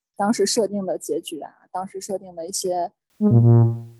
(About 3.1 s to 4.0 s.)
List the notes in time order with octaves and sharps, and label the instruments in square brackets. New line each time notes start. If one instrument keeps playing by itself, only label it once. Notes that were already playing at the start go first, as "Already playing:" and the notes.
[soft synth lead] G#3
A#2
A#2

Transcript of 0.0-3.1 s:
当时设定的结局啊，当时设定的一些